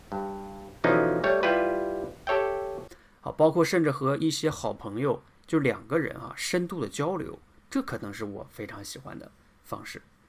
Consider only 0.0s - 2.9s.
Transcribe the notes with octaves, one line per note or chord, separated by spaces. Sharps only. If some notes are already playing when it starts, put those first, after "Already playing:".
G2
B2 D3 E3 F3 C#4 D#4
G3 A3 C#5
G3 E4 F4 G4 B4
G4 A4 C#5 E5 G5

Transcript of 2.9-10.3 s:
好，包括甚至和一些好朋友就两个人啊，深度的交流，这可能是我非常喜欢的方式。